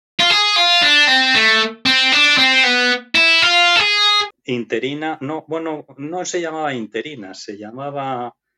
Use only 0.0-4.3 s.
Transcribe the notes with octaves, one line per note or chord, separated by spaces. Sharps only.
F4
G#4
F4
D4
C4
A3
C4
D4
C4
B3
E4
F4
A4
G#4